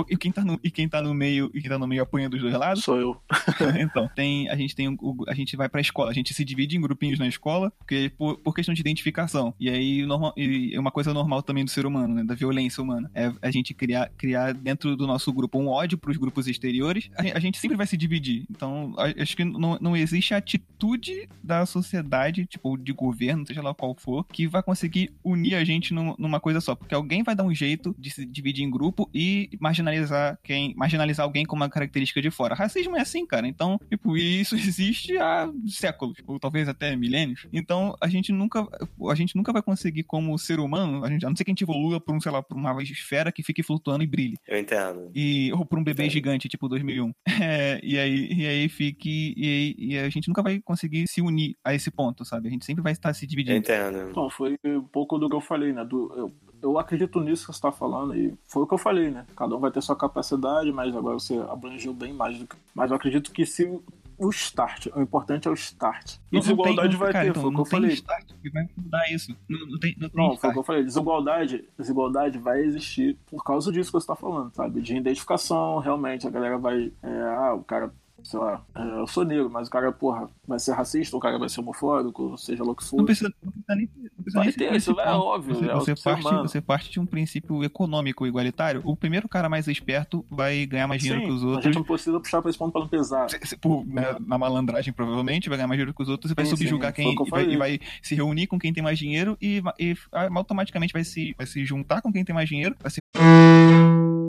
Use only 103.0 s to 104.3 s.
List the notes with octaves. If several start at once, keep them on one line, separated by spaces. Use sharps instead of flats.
E3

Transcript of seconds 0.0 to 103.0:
E quem tá no, e quem tá no meio, e quem tá no meio apanha dos dois lados. Sou eu. então, tem, a gente tem o, a gente vai pra escola, a gente se divide em grupinhos na escola, porque por, por questão de identificação. E aí, normal, e uma coisa normal também do ser humano, né? Da violência humana. É a gente criar, criar dentro do nosso grupo um ódio pros grupos exteriores. A, a gente sempre vai se dividir. Então, acho que não, não existe atitude da sociedade, tipo, de governo, seja lá qual for, que vai conseguir unir a gente numa coisa só. Porque alguém vai dar um jeito de se dividir em grupo e marginalizar quem. marginalizar alguém com uma característica de fora. Racismo é assim, cara. Então, tipo, isso existe há séculos, ou talvez até milênios. Então, a gente nunca. A gente nunca vai conseguir, como ser humano, a, gente, a não ser que a gente evolua por um, sei lá, por uma esfera que fique flutuando e brilhe. Eu entendo. E, ou por um bebê gigante, tipo 2001. É, e aí, e aí fique. E, e, a gente nunca vai conseguir se unir a esse ponto, sabe? A gente sempre vai estar se dividindo. Eu entendo. Então, foi um pouco do que eu falei, né? Do, eu, eu acredito nisso que você está falando e foi o que eu falei, né? Cada um vai ter sua capacidade, mas agora você abrangeu bem mais do que. Mas eu acredito que se o start. O importante é o start. E Não, desigualdade não tem, vai cara, ter, então, foi o que eu falei. start que vai mudar isso. Não, não tem, não tem Não, foi o que eu falei. Desigualdade, desigualdade vai existir por causa disso que você está falando, sabe? De identificação, realmente, a galera vai. é, ah, o cara, sei lá, é, eu sou negro, mas o cara, porra, vai ser racista, o cara vai ser homofóbico, seja lá o que for. Não precisa, não precisa nem, não precisa Vai ter, isso é óbvio, Você, é você parte, humano. você parte de um princípio econômico igualitário. O primeiro cara mais esperto vai ganhar mais dinheiro Sim, que os a outros. gente não precisa puxar pra esse ponto pra não pesar. Por, né, na malandragem, provavelmente, vai ganhar mais dinheiro que os outros e vai Sim, subjugar sim, quem que e vai, e vai se reunir com quem tem mais dinheiro e, e automaticamente vai se, vai se juntar com quem tem mais dinheiro, vai se